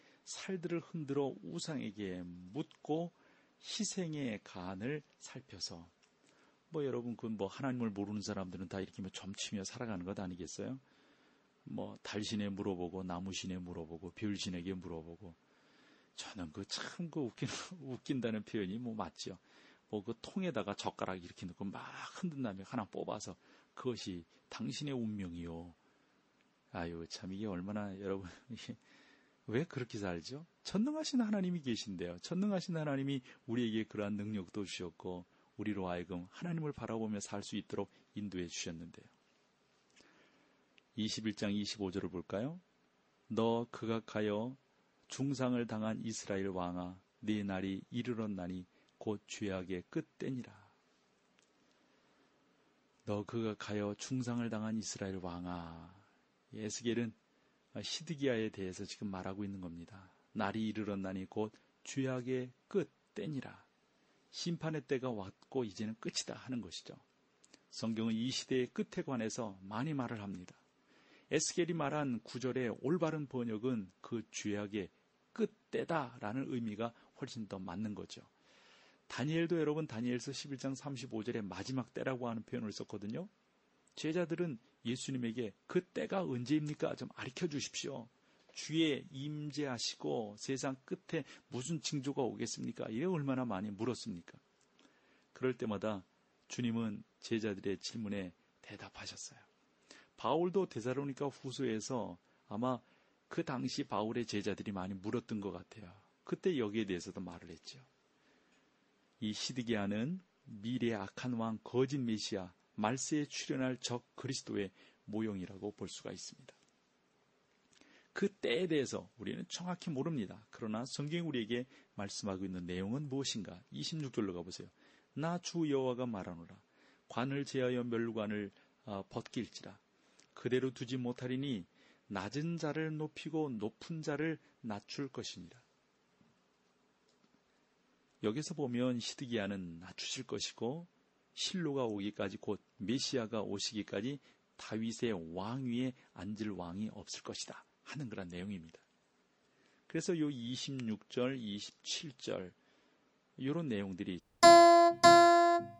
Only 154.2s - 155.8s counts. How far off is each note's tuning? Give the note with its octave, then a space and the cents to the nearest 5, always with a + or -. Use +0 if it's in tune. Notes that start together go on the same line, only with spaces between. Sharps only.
F4 -40
F4 -30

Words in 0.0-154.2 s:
살들을 흔들어 우상에게 묻고 희생의 간을 살펴서 뭐 여러분 그뭐 하나님을 모르는 사람들은 다 이렇게 뭐 점치며 살아가는 것 아니겠어요? 뭐 달신에 물어보고 나무신에 물어보고 별신에게 물어보고 저는 그 참그 그 웃긴 웃긴다는 표현이 뭐 맞죠. 뭐그 통에다가 젓가락 이렇게 넣고 막 흔든 다음에 하나 뽑아서 그것이 당신의 운명이요. 아유, 참 이게 얼마나 여러분, 왜 그렇게 살죠? 전능하신 하나님이 계신데요. 전능하신 하나님이 우리에게 그러한 능력도 주셨고, 우리로 하여금 하나님을 바라보며 살수 있도록 인도해 주셨는데요. 21장 25절을 볼까요? 너 극악하여 중상을 당한 이스라엘 왕아, 네 날이 이르렀나니 곧 죄악의 끝때니라. 너 그가 가여 중상을 당한 이스라엘 왕아. 에스겔은 시드기야에 대해서 지금 말하고 있는 겁니다. 날이 이르렀나니 곧 죄악의 끝때니라. 심판의 때가 왔고 이제는 끝이다 하는 것이죠. 성경은 이 시대의 끝에 관해서 많이 말을 합니다. 에스겔이 말한 구절의 올바른 번역은 그 죄악의 끝때다라는 의미가 훨씬 더 맞는 거죠. 다니엘도 여러분 다니엘서 11장 35절에 마지막 때라고 하는 표현을 썼거든요. 제자들은 예수님에게 그 때가 언제입니까? 좀 알려 주십시오. 주에 임재하시고 세상 끝에 무슨 징조가 오겠습니까? 이게 얼마나 많이 물었습니까? 그럴 때마다 주님은 제자들의 질문에 대답하셨어요. 바울도 데사로니카 후소에서 아마 그 당시 바울의 제자들이 많이 물었던 것 같아요. 그때 여기에 대해서도 말을 했죠. 이 시드기야는 미래의 악한 왕 거짓 메시아 말세에 출현할 적 그리스도의 모형이라고 볼 수가 있습니다. 그 때에 대해서 우리는 정확히 모릅니다. 그러나 성경이 우리에게 말씀하고 있는 내용은 무엇인가? 26절로 가보세요. 나주 여호와가 말하노라. 관을 제하여 멸관을 어, 벗길지라. 그대로 두지 못하리니 낮은 자를 높이고 높은 자를 낮출 것이니라. 여기서 보면 시드기야는 낮추실 것이고 실로가 오기까지 곧 메시아가 오시기까지 다윗의 왕위에 앉을 왕이 없을 것이다 하는 그런 내용입니다. 그래서 요 26절, 27절 이런 내용들이